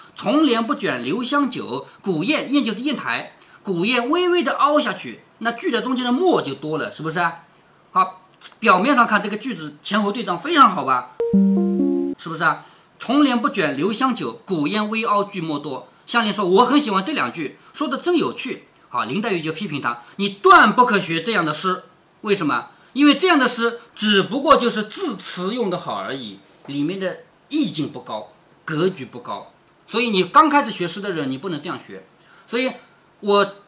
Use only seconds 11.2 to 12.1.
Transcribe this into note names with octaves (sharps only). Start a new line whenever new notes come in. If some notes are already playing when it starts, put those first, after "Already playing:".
Already playing: A#4
G3
F4
C#4